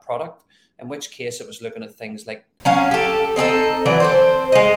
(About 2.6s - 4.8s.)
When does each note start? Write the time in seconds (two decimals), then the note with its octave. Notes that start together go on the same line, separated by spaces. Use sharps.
2.65 F#3 C#4 F5
2.91 G4 A4
3.36 C4 D#4 G#4 A4
3.86 E3 F#3 D5
4.00 C4 A4 C5
4.52 G#3 D#5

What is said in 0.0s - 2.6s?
product, in which case it was looking at things like